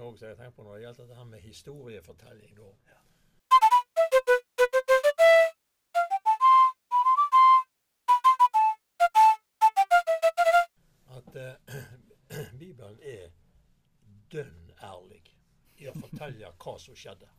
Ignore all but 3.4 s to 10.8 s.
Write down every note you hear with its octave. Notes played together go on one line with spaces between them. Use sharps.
C6
A5
B5
E5
C5
B4
B4
C5
C5
D5
E5
F5
G5
A5
C6
B5
C6
D6
C6
B5
C6
B5
A5
F5
A5
A5
G5
F5
E5
E5
F5
E5
F5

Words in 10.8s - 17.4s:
At eh, Bibelen er dønn ærlig i å fortelle hva som skjedde.